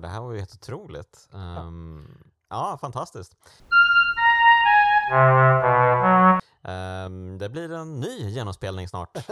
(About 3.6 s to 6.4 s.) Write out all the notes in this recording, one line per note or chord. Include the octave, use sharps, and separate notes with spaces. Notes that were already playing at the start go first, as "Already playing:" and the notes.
F6
A#5
G#5
C3
B2
F#3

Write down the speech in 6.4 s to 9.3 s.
Ehm, det blir en ny genomspelning snart.